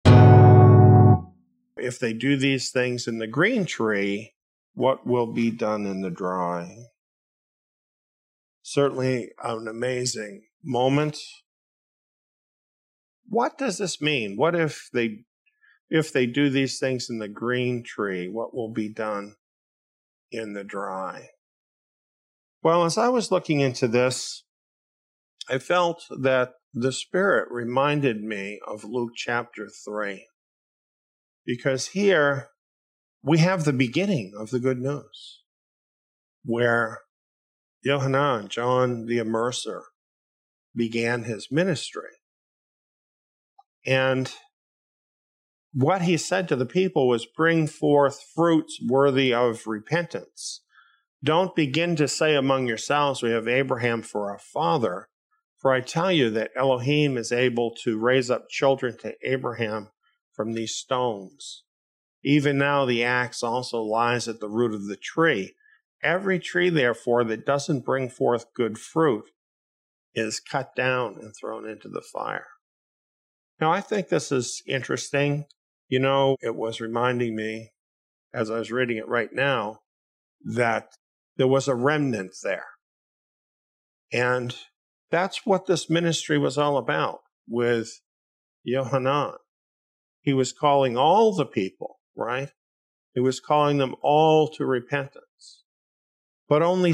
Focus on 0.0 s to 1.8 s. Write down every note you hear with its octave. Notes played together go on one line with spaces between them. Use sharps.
G#2 B2 D3 F#4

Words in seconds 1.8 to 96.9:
if they do these things in the green tree, what will be done in the dry? Certainly an amazing moment. What does this mean? What if they if they do these things in the green tree, what will be done in the dry? Well, as I was looking into this, I felt that the Spirit reminded me of Luke chapter 3. Because here we have the beginning of the good news, where Yohanan, John the Immerser, began his ministry. And what he said to the people was bring forth fruits worthy of repentance. Don't begin to say among yourselves, we have Abraham for our father. For I tell you that Elohim is able to raise up children to Abraham from these stones. Even now the axe also lies at the root of the tree. Every tree, therefore, that doesn't bring forth good fruit is cut down and thrown into the fire. Now, I think this is interesting. You know, it was reminding me as I was reading it right now, that there was a remnant there. And that's what this ministry was all about with Yohanan. He was calling all the people, right? He was calling them all to repentance. But only